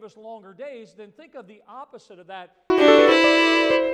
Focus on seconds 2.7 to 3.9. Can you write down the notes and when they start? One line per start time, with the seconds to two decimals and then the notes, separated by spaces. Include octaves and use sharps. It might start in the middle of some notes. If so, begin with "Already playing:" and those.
Already playing: E4 F#4
2.78 D4 G4
2.88 A4
2.98 B4
3.09 E4 C5
3.24 D5
3.70 C5